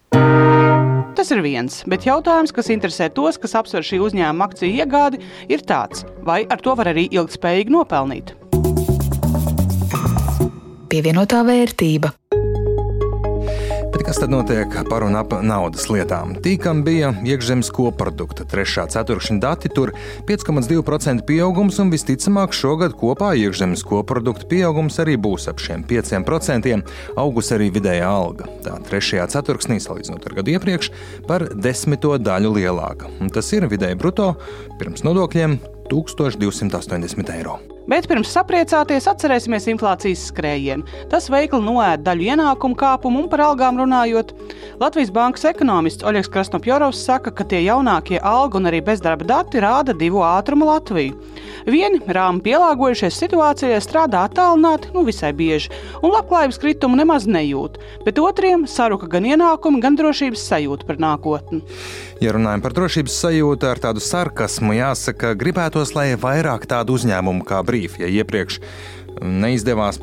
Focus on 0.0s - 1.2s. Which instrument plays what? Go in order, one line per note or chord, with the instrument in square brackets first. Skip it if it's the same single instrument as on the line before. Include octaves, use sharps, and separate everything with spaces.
[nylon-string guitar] C3 [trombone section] D#4 A#4